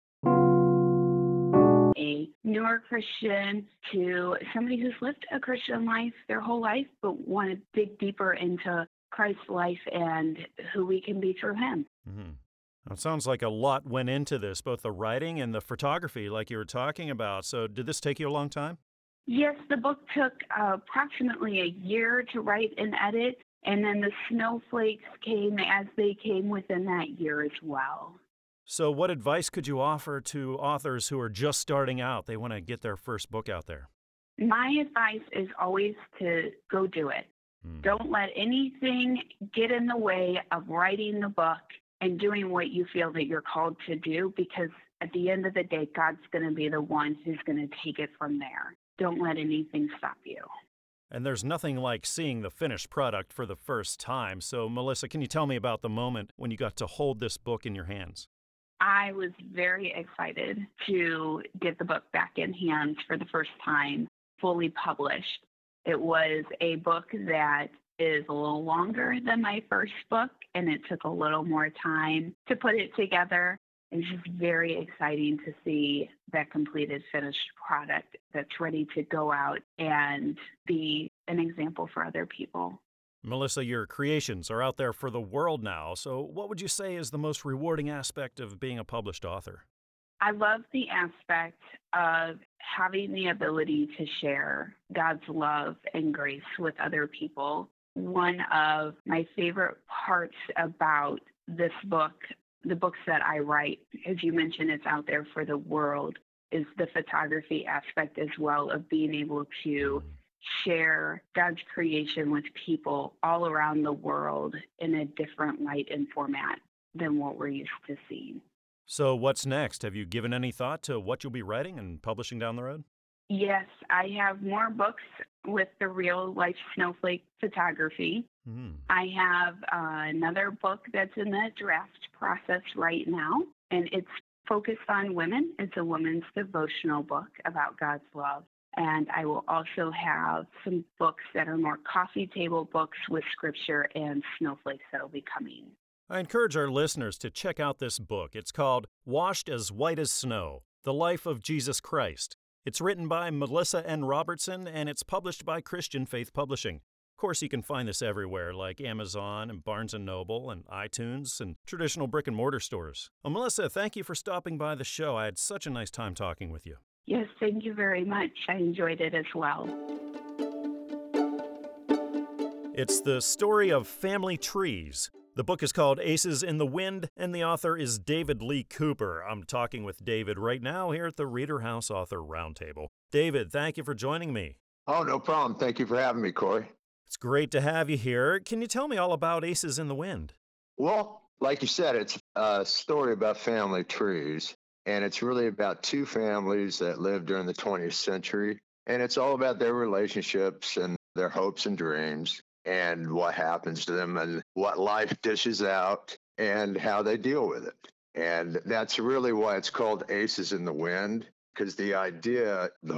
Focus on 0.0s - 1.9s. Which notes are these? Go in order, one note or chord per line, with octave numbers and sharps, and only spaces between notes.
C#3 F#3 B3 F4
B2 G#3 D4 F#4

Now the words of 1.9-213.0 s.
a newer Christian to somebody who's lived a Christian life their whole life, but want to dig deeper into Christ's life and who we can be through Him. Mm-hmm. It sounds like a lot went into this, both the writing and the photography, like you were talking about. So, did this take you a long time? Yes, the book took uh, approximately a year to write and edit, and then the snowflakes came as they came within that year as well. So, what advice could you offer to authors who are just starting out? They want to get their first book out there. My advice is always to go do it. Mm. Don't let anything get in the way of writing the book and doing what you feel that you're called to do because at the end of the day, God's going to be the one who's going to take it from there. Don't let anything stop you. And there's nothing like seeing the finished product for the first time. So, Melissa, can you tell me about the moment when you got to hold this book in your hands? I was very excited to get the book back in hands for the first time, fully published. It was a book that is a little longer than my first book, and it took a little more time to put it together. It's just very exciting to see that completed finished product that's ready to go out and be an example for other people. Melissa, your creations are out there for the world now. So, what would you say is the most rewarding aspect of being a published author? I love the aspect of having the ability to share God's love and grace with other people. One of my favorite parts about this book, the books that I write, as you mentioned, it's out there for the world, is the photography aspect as well of being able to share God's creation with people all around the world in a different light and format than what we're used to seeing. So, what's next? Have you given any thought to what you'll be writing and publishing down the road? Yes, I have more books with the real life snowflake photography. Mm. I have uh, another book that's in the draft process right now, and it's focused on women. It's a woman's devotional book about God's love. And I will also have some books that are more coffee table books with scripture and snowflakes that will be coming. I encourage our listeners to check out this book. It's called Washed as White as Snow The Life of Jesus Christ. It's written by Melissa N. Robertson and it's published by Christian Faith Publishing. Of course, you can find this everywhere, like Amazon and Barnes & Noble and iTunes and traditional brick and mortar stores. Well, Melissa, thank you for stopping by the show. I had such a nice time talking with you. Yes, thank you very much. I enjoyed it as well. It's the story of family trees. The book is called Aces in the Wind, and the author is David Lee Cooper. I'm talking with David right now here at the Reader House Author Roundtable. David, thank you for joining me. Oh, no problem. Thank you for having me, Corey. It's great to have you here. Can you tell me all about Aces in the Wind? Well, like you said, it's a story about family trees. And it's really about two families that lived during the 20th century. And it's all about their relationships and their hopes and dreams and what happens to them and what life dishes out and how they deal with it. And that's really why it's called Aces in the Wind. Because the idea, the